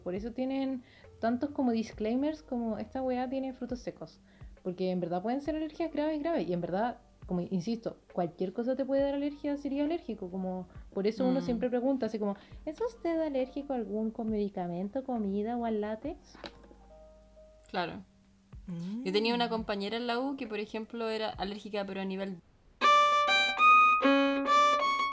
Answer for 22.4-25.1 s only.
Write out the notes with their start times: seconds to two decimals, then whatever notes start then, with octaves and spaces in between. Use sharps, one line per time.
22.81 D5
23.28 G5
23.59 D#6
24.02 C#4
24.47 D5
24.81 C#6